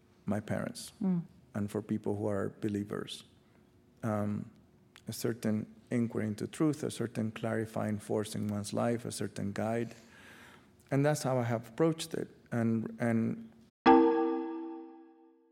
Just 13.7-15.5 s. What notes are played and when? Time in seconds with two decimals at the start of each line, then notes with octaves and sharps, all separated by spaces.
13.86 C4 E4 A#4 G5 A5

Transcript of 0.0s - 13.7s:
my parents mm. and for people who are believers. Um, a certain inquiry into truth, a certain clarifying force in one's life, a certain guide. And that's how I have approached it. And, and,